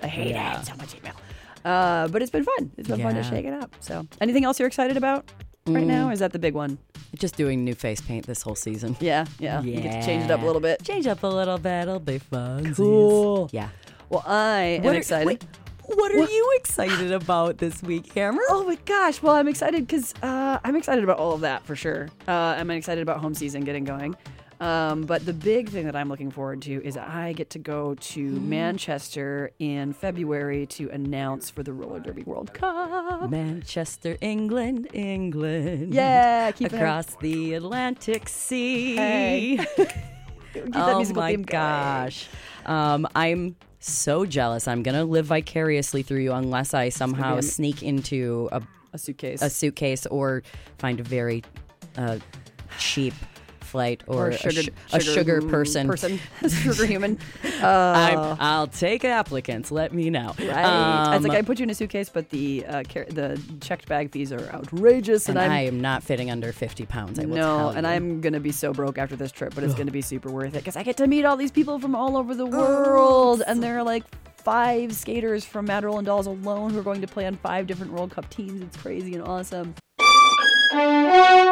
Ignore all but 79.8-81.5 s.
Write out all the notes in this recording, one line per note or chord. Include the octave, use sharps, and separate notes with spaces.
D6
G#6
D4
F#4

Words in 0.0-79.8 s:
I hate Yeah. it so much email. Uh, but it's been fun. It's been fun to shake it up. So, anything else you're excited about right now? Or is that the big one? Just doing new face paint this whole season. Yeah, yeah. You get to change it up a little bit. Change up a little bit. It'll be fun. Cool. Yeah. Well, I am What are- excited. wait, what are you excited about this week, Hammer? Oh my gosh! Well, I'm excited because uh, I'm excited about all of that for sure. Uh, I'm excited about home season getting going. Um, but the big thing that I'm looking forward to is I get to go to Manchester in February to announce for the Roller Derby World Cup. Manchester, England, England. Yeah, across the Atlantic Sea. Hey. Oh my gosh. Um, I'm so jealous. I'm going to live vicariously through you unless I somehow am- sneak into a, A suitcase. a suitcase or find a very uh, cheap flight or, or a, sugar, sh- a sugar person. Person. sugar human. I'm, I'll take applicants. Let me know. Right. it's Um, like I put you in a suitcase, but the uh, car- the checked bag fees are outrageous, and, and I'm I am not fitting under 50 pounds. I will no, and. I'm gonna be so broke after this trip, but it's gonna be super worth it because I get to meet all these people from all over the world, and they're like five skaters from Mad Rollin' Dolls alone who are going to play on five different World Cup teams. It's crazy and awesome.